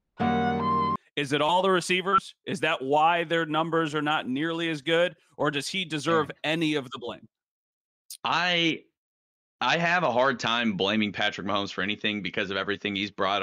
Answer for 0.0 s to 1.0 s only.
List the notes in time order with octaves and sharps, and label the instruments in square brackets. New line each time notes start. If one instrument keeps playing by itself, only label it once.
[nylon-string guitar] F#2 D#3 G3 A#3 [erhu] F#5
[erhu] C6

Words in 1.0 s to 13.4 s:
Is it all the receivers? Is that why their numbers are not nearly as good, or does he deserve any of the blame? I I have a hard time blaming Patrick Mahomes for anything because of everything he's brought